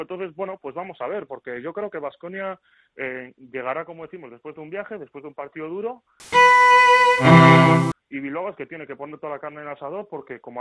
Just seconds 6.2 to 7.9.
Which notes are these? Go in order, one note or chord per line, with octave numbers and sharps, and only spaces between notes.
B4
C3 E3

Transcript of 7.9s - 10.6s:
y Bilbao es que tiene que poner toda la carne en el asador porque como